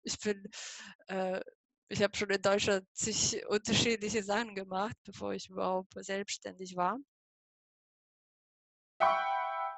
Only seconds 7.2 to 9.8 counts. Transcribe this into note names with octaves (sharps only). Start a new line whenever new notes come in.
E5 F#5 G5 B5 C#6